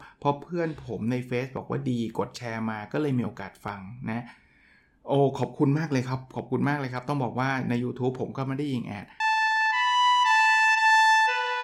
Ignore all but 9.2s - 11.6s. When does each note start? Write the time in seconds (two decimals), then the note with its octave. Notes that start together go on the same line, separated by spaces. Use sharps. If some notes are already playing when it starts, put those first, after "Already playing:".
Already playing: A5
9.73 B5
10.25 A5
10.77 A5
11.28 B4